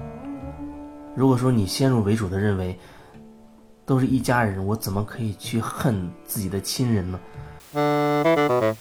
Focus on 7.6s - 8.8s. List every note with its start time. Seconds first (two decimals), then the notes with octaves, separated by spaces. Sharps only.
7.75 D3
8.24 E3
8.36 D3
8.49 B2
8.61 A2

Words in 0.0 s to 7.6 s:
如果说你先入为主的认为，都是一家人，我怎么可以去恨自己的亲人呢？